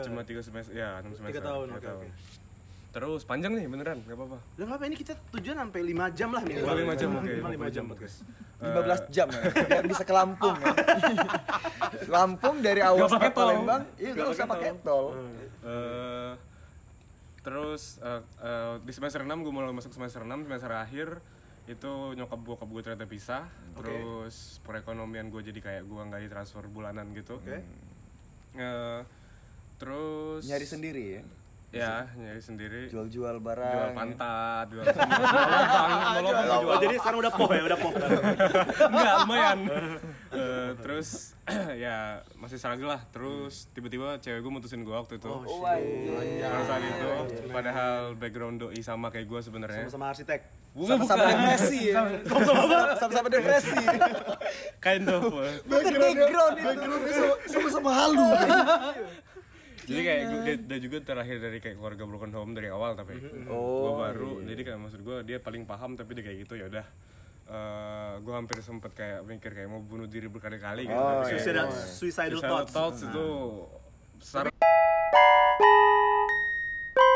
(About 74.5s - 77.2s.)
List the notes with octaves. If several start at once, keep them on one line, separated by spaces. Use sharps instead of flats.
E5 G#5
D5 F#5 A#5 B5 G#6 C7
G#4 G#5 A5 B5 A#6
A#6
C5 B5 C6